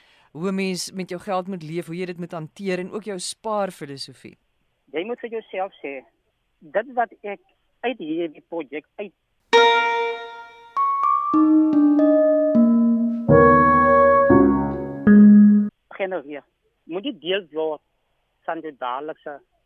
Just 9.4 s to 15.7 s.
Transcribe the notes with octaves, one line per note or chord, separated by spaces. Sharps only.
A#4 F5
C#6
D6
D#4
D4
D#5
A#3
D#2 B3 A#4 C#5
C#2 F#4
G#3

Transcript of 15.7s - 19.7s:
genereer, moet jy deel word van jou daaglikse